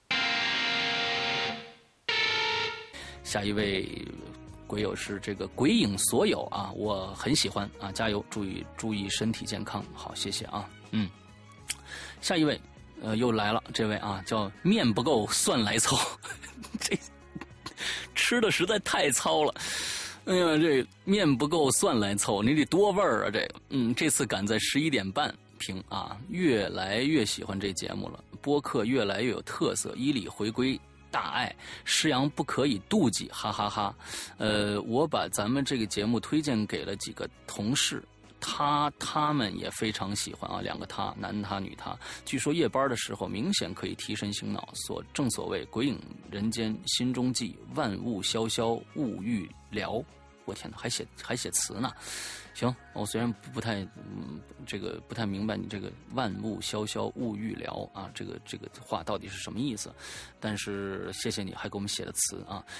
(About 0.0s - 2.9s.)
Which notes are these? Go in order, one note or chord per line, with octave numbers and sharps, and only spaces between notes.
A#3 C4
A4 A#4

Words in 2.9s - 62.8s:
下一位鬼友是这个鬼影所有啊，我很喜欢啊，加油，注意注意身体健康，好，谢谢啊，嗯。下一位，呃，又来了，这位啊，叫面不够蒜来凑，这吃的实在太糙了。哎呀，这面不够蒜来凑，你得多味儿啊！这个，嗯，这次赶在十一点半评啊，越来越喜欢这节目了，播客越来越有特色，伊里回归大爱，施阳不可以妒忌，哈哈哈呃，我把咱们这个节目推荐给了几个同事。他他们也非常喜欢啊，两个他，男他女他。据说夜班的时候明显可以提神醒脑。所正所谓鬼影人间心中记，万物萧萧物欲寥。我天哪，还写还写词呢。行，我虽然不太嗯这个不太明白你这个万物萧萧物欲聊啊，这个这个话到底是什么意思？但是谢谢你还给我们写的词啊。